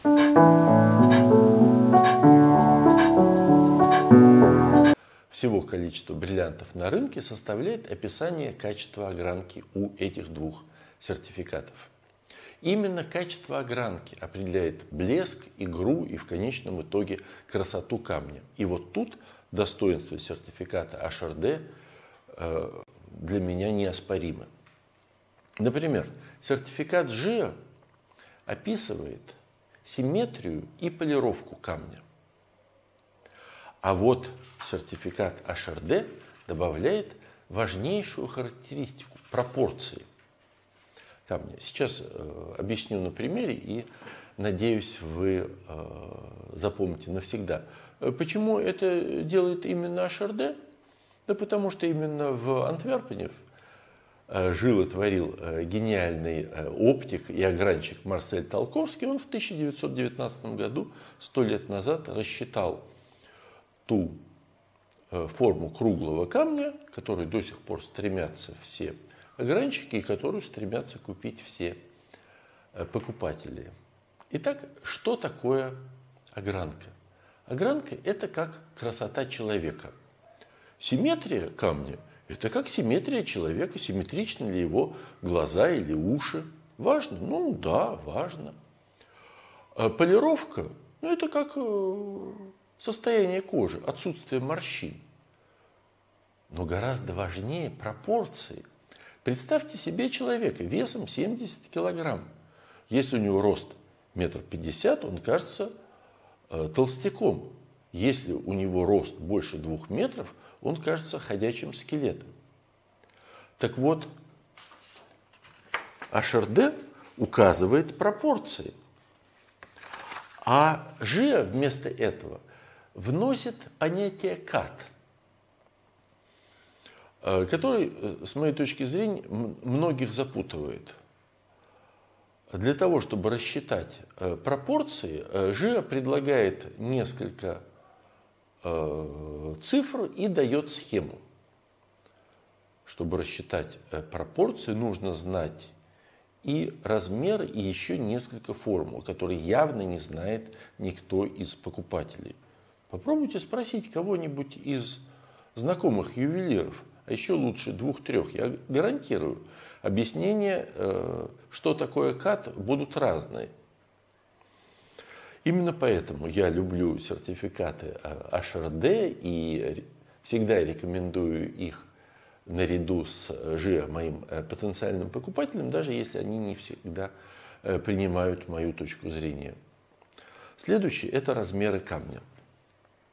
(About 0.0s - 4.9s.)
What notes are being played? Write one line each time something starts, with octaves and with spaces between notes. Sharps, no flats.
D4
E3
A2
B2
A3
B2
F#4
D3
D2
E4
F#3
D3
F#4
B2
E2
D4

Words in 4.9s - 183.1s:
всего количества бриллиантов на рынке, составляет описание качества огранки у этих двух сертификатов. Именно качество огранки определяет блеск, игру и в конечном итоге красоту камня. И вот тут достоинство сертификата HRD э, для меня неоспоримы. Например, сертификат GIA описывает симметрию и полировку камня. А вот сертификат HRD добавляет важнейшую характеристику– пропорции камня. Сейчас э, объясню на примере и надеюсь, вы э, запомните навсегда. Э, почему это делает именно HRD? Да потому что именно в Антверпене Э, жил и творил э, гениальный э, оптик и огранщик Марсель Толковский, он в 1919 году, сто лет назад, рассчитал ту форму круглого камня, которой до сих пор стремятся все огранщики и которую стремятся купить все покупатели. Итак, что такое огранка? Огранка– это как красота человека. Симметрия камня– это как симметрия человека, симметричны ли его глаза или уши. Важно? Ну да, важно. А полировка, ну это как э, состояние кожи, отсутствие морщин. Но гораздо важнее пропорции. Представьте себе человека весом 70 килограмм. Если у него рост метр пятьдесят, он кажется э, толстяком. Если у него рост больше двух метров, он кажется ходячим скелетом. Так вот, HRD указывает пропорции. А ЖИА вместо этого вносит понятие КАТ, э, который, э, с моей точки зрения, многих запутывает. Для того, чтобы рассчитать э, пропорции, ЖИА предлагает несколько цифру и дает схему. Чтобы рассчитать пропорции, нужно знать и размер, и еще несколько формул, которые явно не знает никто из покупателей. Попробуйте спросить кого-нибудь из знакомых ювелиров, а еще лучше двух-трех. Я гарантирую, объяснения, э, что такое кат, будут разные. Именно поэтому я люблю сертификаты HRD и всегда рекомендую их наряду с ЖИА моим э, потенциальным покупателям, даже если они не всегда э, принимают мою точку зрения. Следующий– это размеры камня.